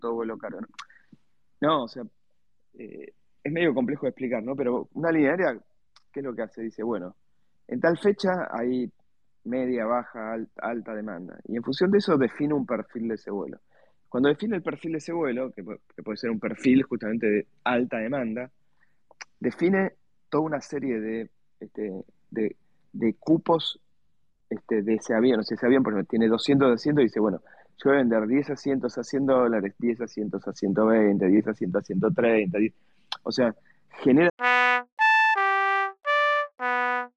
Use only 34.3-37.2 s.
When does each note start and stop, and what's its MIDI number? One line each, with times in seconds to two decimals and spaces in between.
34.42 34.77 59
35.00 35.33 81
35.36 35.87 67
36.07 36.42 74
36.61 37.02 59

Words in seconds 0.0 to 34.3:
todo el vuelo caro, ¿no? No, o sea, eh, es medio complejo de explicar, ¿no? Pero una línea aérea, ¿qué es lo que hace? Dice, bueno, en tal fecha hay media, baja, alta, demanda. Y en función de eso define un perfil de ese vuelo. Cuando define el perfil de ese vuelo, que, puede ser un perfil justamente de alta demanda, define toda una serie de, este, de, cupos este, de ese avión. O sea, ese avión, por ejemplo, tiene 200 asientos y dice, bueno, yo voy a vender 10 asientos a 100 dólares, 10 asientos a 120, 10 asientos a 130, 10, o sea, genera